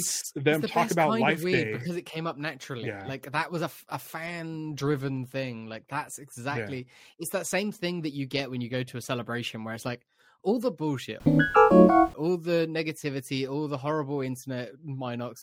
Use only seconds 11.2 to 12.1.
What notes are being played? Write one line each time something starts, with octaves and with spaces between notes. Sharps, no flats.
D#3 B3 C#4 D4
F#6 G#6
A4 B4 G#5 D6 E6 F6
F#3 A3 D#4 F4 C#5
E4 F5 F#5 C#6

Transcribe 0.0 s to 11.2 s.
it's, them it's the talk about Life Day. because it came up naturally. Yeah. Like that was a, a fan driven thing. Like that's exactly it's that same thing that you get when you go to a celebration where it's like all the bullshit,